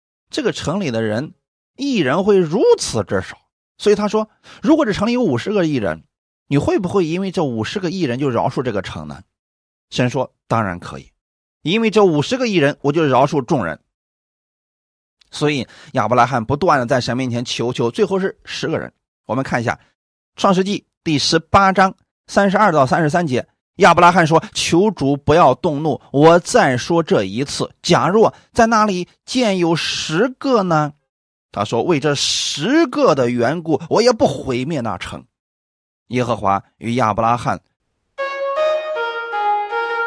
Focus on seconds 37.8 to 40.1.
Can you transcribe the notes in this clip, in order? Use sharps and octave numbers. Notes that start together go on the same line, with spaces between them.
C#5
D#5
A#4
G#4
A#4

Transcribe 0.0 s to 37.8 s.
这个城里的人，异人会如此之少，所以他说：“如果这城里有五十个异人，你会不会因为这五十个异人就饶恕这个城呢？”神说：“当然可以，因为这五十个异人，我就饶恕众人。”所以亚伯拉罕不断的在神面前求求，最后是十个人。我们看一下《创世纪》第十八章三十二到三十三节。亚伯拉罕说：“求主不要动怒，我再说这一次。假若在那里见有十个呢？”他说：“为这十个的缘故，我也不毁灭那城。”耶和华与亚伯拉罕